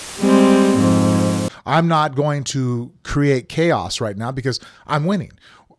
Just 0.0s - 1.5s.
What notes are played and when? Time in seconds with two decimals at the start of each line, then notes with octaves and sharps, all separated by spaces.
0.20 G3 G#3 C4
0.78 F2 G#2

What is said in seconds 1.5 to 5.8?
I'm not going to create chaos right now because I'm winning